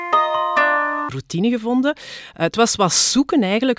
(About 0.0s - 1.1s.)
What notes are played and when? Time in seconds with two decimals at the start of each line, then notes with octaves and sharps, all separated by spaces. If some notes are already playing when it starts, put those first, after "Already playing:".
Already playing: F4
0.13 D#5 A#5
0.35 C6
0.56 D4 D6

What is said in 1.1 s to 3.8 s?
routine gevonden. Uh, het was wat zoeken eigenlijk